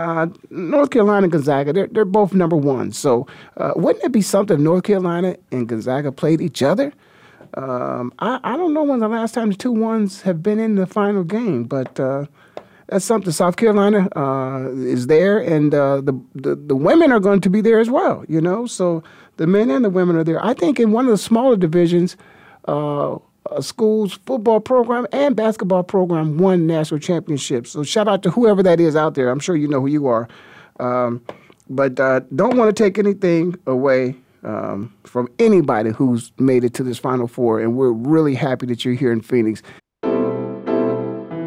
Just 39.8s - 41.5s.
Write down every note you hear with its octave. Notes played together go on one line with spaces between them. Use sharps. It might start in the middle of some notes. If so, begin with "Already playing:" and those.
B2 G3 C4 E4 A4
B2 G3 C4 E4 A4
E3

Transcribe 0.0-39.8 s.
North Carolina and Gonzaga, they're, they're both number one. So, wouldn't it be something if North Carolina and Gonzaga played each other? Um, I, I don't know when the last time the two ones have been in the final game, but uh, that's something. South Carolina uh, is there, and uh, the, the the women are going to be there as well. You know, so the men and the women are there. I think in one of the smaller divisions, uh, school's football program and basketball program won national championships. So shout out to whoever that is out there. I'm sure you know who you are, um, but uh, don't want to take anything away um, from anybody who's made it to this Final Four, and we're really happy that you're here in Phoenix.